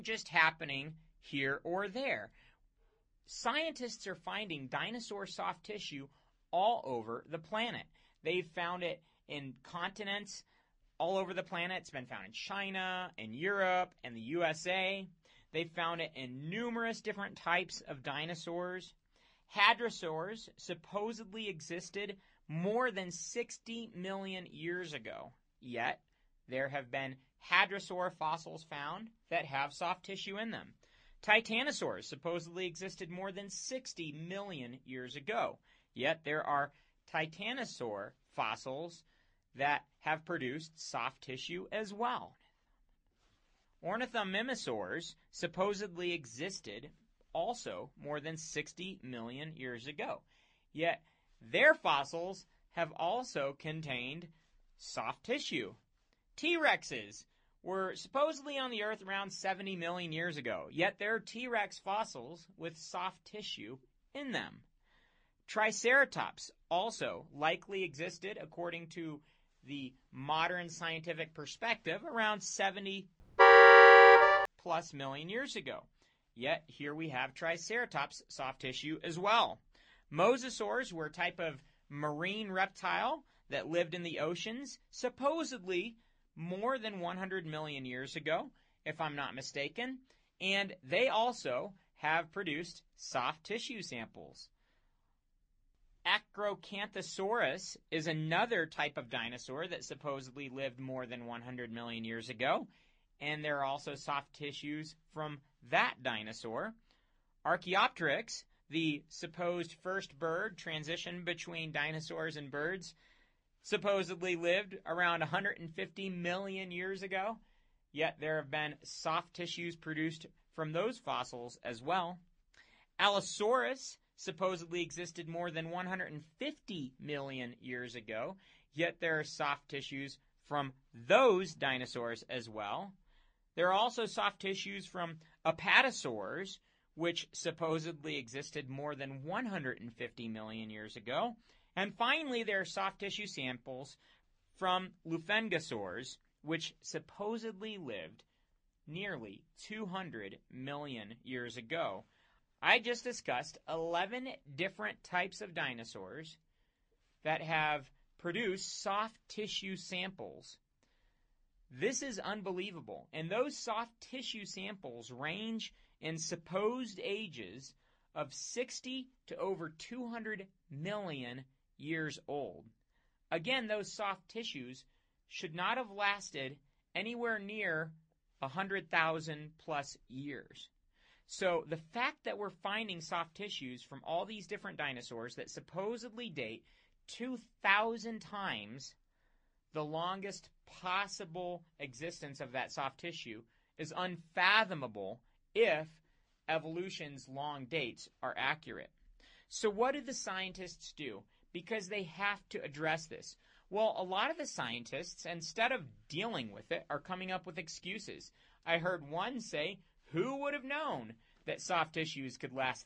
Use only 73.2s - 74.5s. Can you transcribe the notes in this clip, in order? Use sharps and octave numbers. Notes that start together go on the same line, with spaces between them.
G4 A#4 C#5 B5
D5